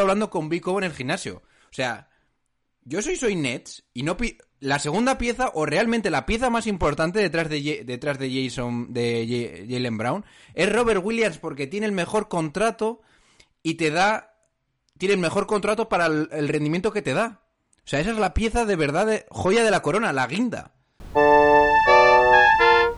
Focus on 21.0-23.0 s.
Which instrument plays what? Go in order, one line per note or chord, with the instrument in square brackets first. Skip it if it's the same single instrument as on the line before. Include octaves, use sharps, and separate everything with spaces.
[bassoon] D3 [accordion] A5
[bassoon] B2 [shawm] D5
[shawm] G#5
[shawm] F4 [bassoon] A#4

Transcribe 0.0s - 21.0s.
hablando con Vico en el gimnasio. O sea, yo soy soy Nets y no pi- la segunda pieza o realmente la pieza más importante detrás de Ye- detrás de Jason de Jalen Brown es Robert Williams porque tiene el mejor contrato y te da tiene el mejor contrato para el, el rendimiento que te da. O sea, esa es la pieza de verdad de joya de la corona, la guinda.